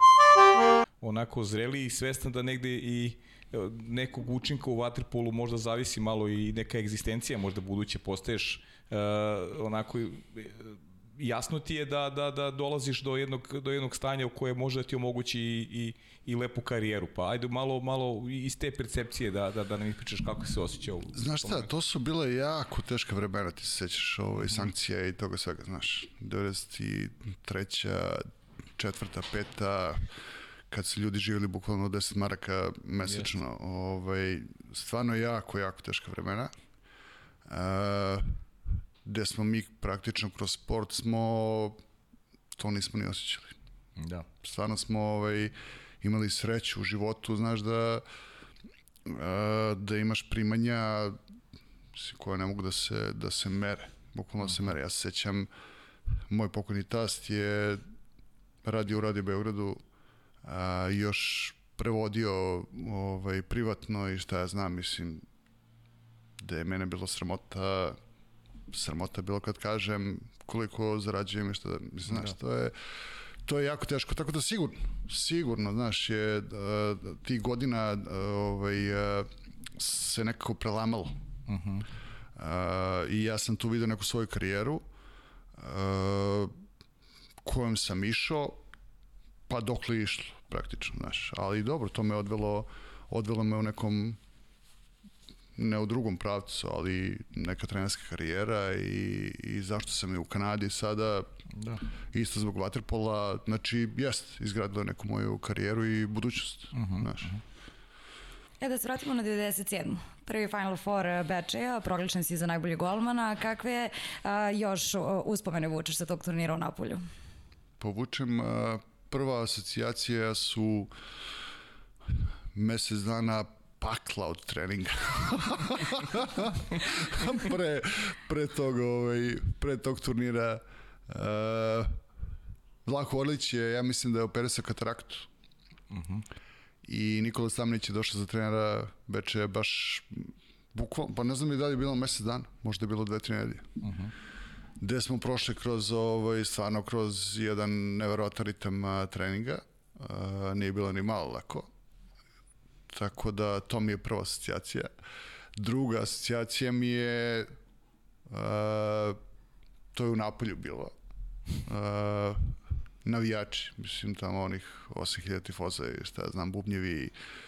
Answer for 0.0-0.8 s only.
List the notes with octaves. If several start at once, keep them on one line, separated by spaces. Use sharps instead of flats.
C6
D5
G4
A#3